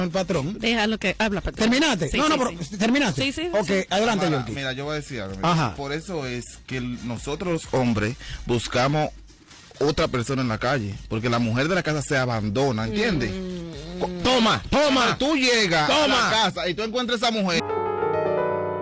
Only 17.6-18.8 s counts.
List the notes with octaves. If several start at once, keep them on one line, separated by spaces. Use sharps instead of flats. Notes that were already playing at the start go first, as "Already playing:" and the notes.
Already playing: G2 G#4
A4
F#3
G#4
A#4
D#3 A4
D#5
F#3 D5
B4
G2